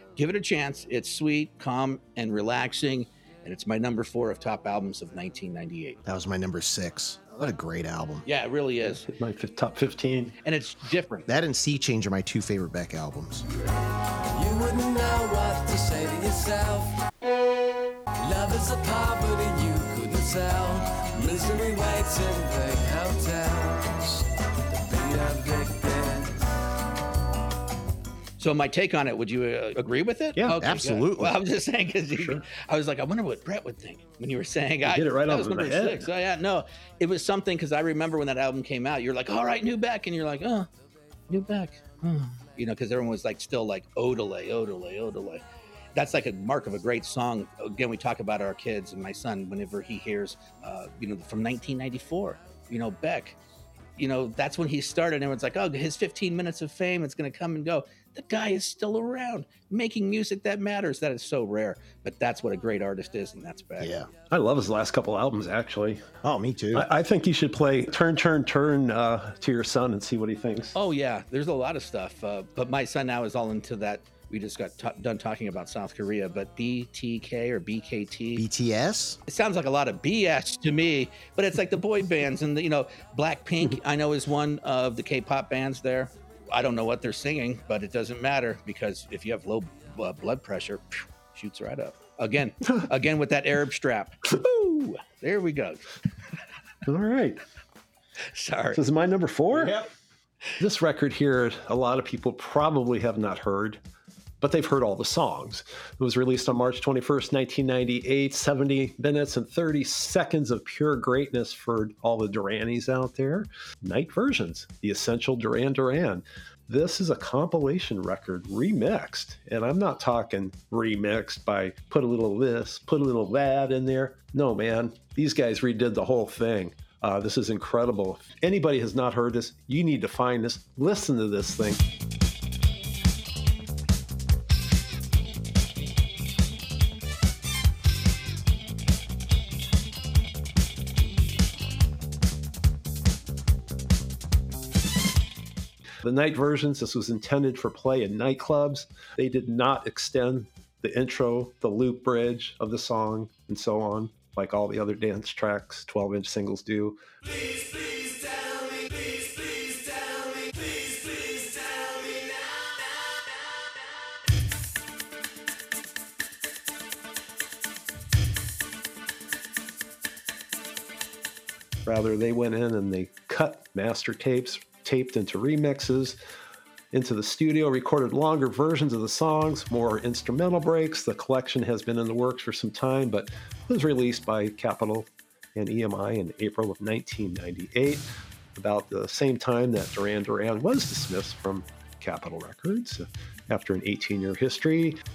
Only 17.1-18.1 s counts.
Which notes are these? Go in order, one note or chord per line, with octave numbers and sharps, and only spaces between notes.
B3 B4